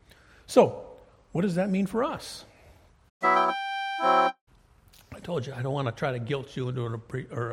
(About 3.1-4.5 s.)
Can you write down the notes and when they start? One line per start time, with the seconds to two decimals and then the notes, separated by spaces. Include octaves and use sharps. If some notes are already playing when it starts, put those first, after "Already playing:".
3.22 F#3 B3 E4 E5
3.35 G5
3.48 G5
3.99 F#3 C4 E4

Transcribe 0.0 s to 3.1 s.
So, what does that mean for us?